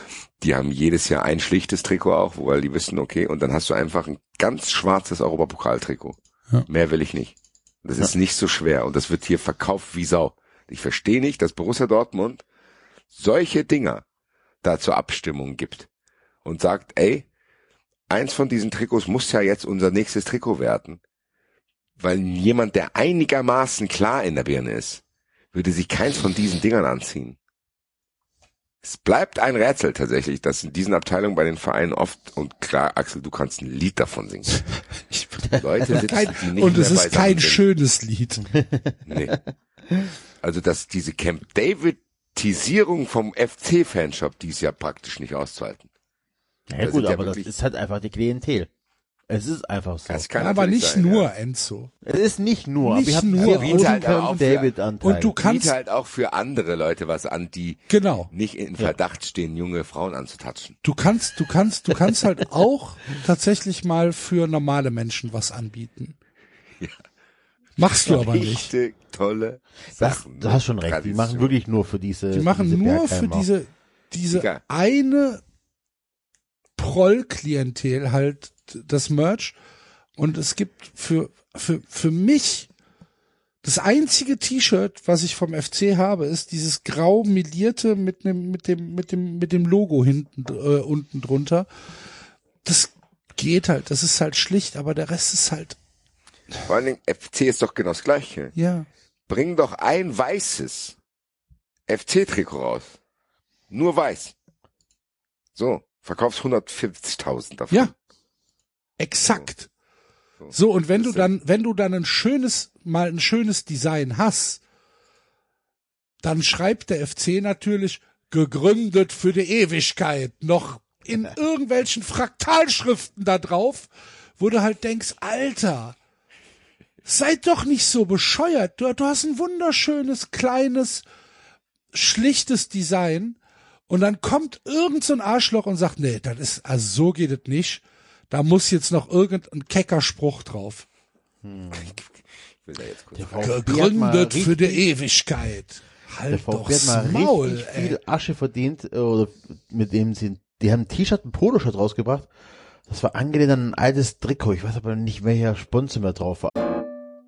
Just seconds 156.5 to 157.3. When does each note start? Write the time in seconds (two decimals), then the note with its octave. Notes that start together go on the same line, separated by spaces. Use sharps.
156.55 E2 C3 F3 A#3 C#4 D5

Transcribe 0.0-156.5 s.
Die haben jedes Jahr ein schlichtes Trikot auch, weil die wissen, okay, und dann hast du einfach ein ganz schwarzes Europapokal-Trikot. Ja. Mehr will ich nicht. Das ist nicht so schwer und das wird hier verkauft wie Sau. Ich verstehe nicht, dass Borussia Dortmund solche Dinger da zur Abstimmung gibt und sagt, ey, eins von diesen Trikots muss ja jetzt unser nächstes Trikot werden. Weil jemand, der einigermaßen klar in der Birne ist, würde sich keins von diesen Dingern anziehen. Es bleibt ein Rätsel tatsächlich, dass in diesen Abteilungen bei den Vereinen oft, und klar, Axel, du kannst ein Lied davon singen. Ich, Leute sitzen, kein, die nicht und es ist kein sind. schönes Lied. Nee. Also, dass diese Camp David-Tisierung vom FC-Fanshop, die ist ja praktisch nicht auszuhalten. Ja Da gut, sind ja aber das ist halt einfach die Klientel. Es ist einfach so. Das kann aber nicht sein, nur Ja. Enzo. Es ist nicht nur, Nicht aber ihr habt nur. großen halt auch für- David-Anteil. Und du Kannst halt auch für andere Leute was an, die genau, nicht in Verdacht stehen, junge Frauen anzutatschen. du kannst, du kannst, du kannst halt auch tatsächlich mal für normale Menschen was anbieten. Machst du aber nicht. Richtig tolle das, Sachen. du hast schon recht. Die machen Tradition. wirklich nur für diese. Die machen diese nur für diese, diese Egal. eine Proll-Klientel halt das Merch. Und es gibt für, für, für mich das einzige T-Shirt, was ich vom FC habe, ist dieses grau melierte mit dem, mit dem, mit dem, mit dem Logo hinten, äh, unten drunter. Das geht halt, das ist halt schlicht, aber der Rest ist halt, Vor allen Dingen, FC ist doch genau das Gleiche. ja. Bring doch ein weißes FC-Trikot raus. Nur weiß. So, verkaufst 150.000 davon. Ja. Exakt. So, und wenn du dann, wenn du dann ein schönes, mal ein schönes Design hast, dann schreibt der FC natürlich gegründet für die Ewigkeit noch in irgendwelchen Fraktalschriften da drauf, wo du halt denkst, Alter, seid doch nicht so bescheuert. Du, du hast ein wunderschönes, kleines, schlichtes Design und dann kommt irgend so ein Arschloch und sagt, nee, das ist, also so geht es nicht. Da muss jetzt noch irgendein kecker Spruch drauf. Ich will da jetzt kurz Der. VfB Gegründet für die Ewigkeit. Der Halt VfB doch's hat mal Maul, richtig ey. viel Asche verdient, äh, oder mit dem sie, die haben ein T-Shirt, ein Poloshirt rausgebracht. Das war angelehnt an ein altes Trikot. Ich weiß aber nicht, welcher Sponsor mehr drauf war.